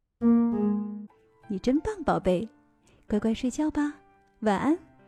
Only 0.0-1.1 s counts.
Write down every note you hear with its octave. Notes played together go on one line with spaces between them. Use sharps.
A#3
G#3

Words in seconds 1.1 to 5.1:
你真棒，宝贝，乖乖睡觉吧，晚安。